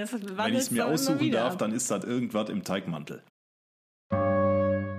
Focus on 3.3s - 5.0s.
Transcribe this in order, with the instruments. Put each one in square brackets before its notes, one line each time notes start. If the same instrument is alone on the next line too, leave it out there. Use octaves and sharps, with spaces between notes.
[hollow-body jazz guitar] G2 [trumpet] C#5